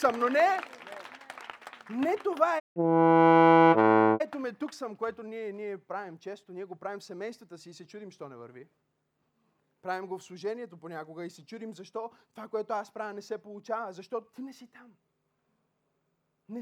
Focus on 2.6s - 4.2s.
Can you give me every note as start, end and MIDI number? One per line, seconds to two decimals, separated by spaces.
2.78 3.74 52
3.75 4.16 45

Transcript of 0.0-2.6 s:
съм, но не, не това,